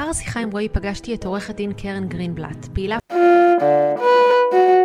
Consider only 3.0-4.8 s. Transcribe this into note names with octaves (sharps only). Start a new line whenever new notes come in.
F4
D3
B4
F#4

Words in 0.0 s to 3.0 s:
השיחה עם רועי פגשתי את עורכת דין קרן גרינבלט, פעילה